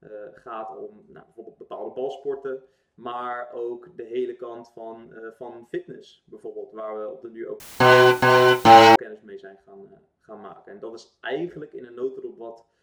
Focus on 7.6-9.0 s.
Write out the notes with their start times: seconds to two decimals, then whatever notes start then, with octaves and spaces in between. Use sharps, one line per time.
7.80 B2
8.22 B2
8.65 A2